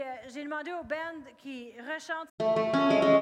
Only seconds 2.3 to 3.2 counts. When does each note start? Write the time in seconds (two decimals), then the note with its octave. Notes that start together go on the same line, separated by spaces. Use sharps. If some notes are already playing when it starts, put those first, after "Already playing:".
2.40 A3
2.56 A3
2.73 C#4
2.90 G#3
3.02 G#3